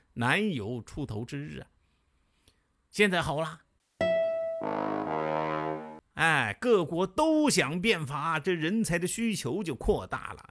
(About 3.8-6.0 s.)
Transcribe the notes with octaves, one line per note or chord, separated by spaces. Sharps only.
E5
G#1
D#2